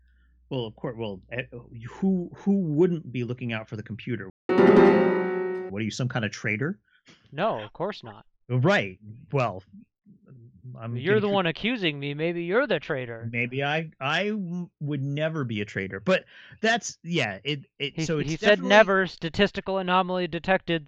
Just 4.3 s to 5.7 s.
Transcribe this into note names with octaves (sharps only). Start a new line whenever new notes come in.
F#3
F3 G3
F#3 G#3
F3 G3
F#3